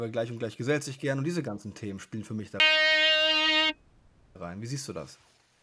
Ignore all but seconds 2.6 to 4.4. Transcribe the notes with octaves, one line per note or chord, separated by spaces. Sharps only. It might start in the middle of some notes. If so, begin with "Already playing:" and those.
Already playing: D#4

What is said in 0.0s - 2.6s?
weil gleich und gleich gesellt sich gern und diese ganzen Themen spielen für mich da